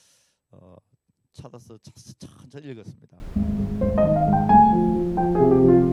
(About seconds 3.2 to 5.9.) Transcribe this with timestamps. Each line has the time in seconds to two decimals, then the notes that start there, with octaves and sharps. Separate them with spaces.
3.36 G#1
3.58 G#2
3.81 G#1 C5
3.98 D#5
4.04 D#3
4.16 F5
4.27 G#2
4.33 G5
4.49 D2 G#5
4.73 F3
4.95 F3
5.17 F3 G5
5.35 G#4
5.40 C3
5.51 G4
5.63 F3
5.68 F4